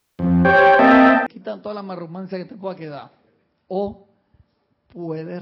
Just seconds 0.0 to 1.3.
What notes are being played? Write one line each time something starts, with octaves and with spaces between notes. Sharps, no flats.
F2
G4 C5 C#5 G5
A#3 C4 D#5 E5 G5 A5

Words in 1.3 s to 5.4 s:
quitan toda la marrumancia que te pueda quedar. O puedes